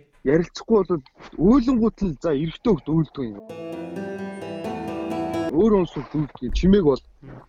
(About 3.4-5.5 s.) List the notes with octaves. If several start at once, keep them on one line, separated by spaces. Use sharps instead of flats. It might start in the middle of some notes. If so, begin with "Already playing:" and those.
Already playing: A3
E3
F2
G3
G3
E3
E2 A3
E3 G3
E2 E4
E3 E4